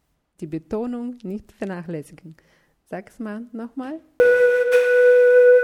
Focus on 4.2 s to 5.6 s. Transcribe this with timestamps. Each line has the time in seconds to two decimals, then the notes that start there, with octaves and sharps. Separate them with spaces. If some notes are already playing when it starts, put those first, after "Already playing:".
Already playing: B4
4.72 B4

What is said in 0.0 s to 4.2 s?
Die Betonung nicht vernachlässigen. Sag's mal nochmal.